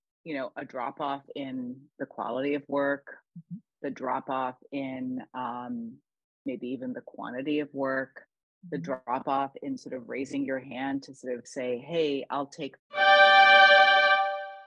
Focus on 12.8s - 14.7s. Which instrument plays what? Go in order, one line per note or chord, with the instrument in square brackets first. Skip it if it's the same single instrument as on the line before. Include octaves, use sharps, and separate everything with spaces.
[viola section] D5 G5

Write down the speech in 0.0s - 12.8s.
you know a drop off in the quality of work mm-hmm. the drop off in um, maybe even the quantity of work the mm-hmm. drop off in sort of raising your hand to sort of say hey i'll take